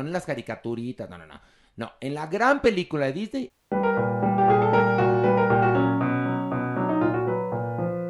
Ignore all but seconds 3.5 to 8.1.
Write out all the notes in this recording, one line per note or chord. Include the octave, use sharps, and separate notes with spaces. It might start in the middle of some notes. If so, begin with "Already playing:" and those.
G3 B4
A#4
A#2 B4
G3
G4
A#2 G#4
A4
G3 A#4
A#2 F#4
G3 B4
A#4
A#2 G4
F#4
F#3 C#4
B2
F#3
B2
F#3 D4
D#4
A#2 F4
F#4
F#3 B4
A#2
F3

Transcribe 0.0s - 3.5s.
en las caricaturitas, no, no, no. No, en la gran película de Disney,